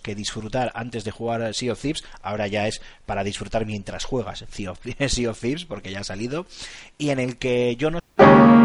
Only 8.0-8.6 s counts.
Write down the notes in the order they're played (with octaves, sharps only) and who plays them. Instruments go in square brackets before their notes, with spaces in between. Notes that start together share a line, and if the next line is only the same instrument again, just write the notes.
[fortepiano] D#2 C#3 G#3 C#4 G4 [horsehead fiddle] A#3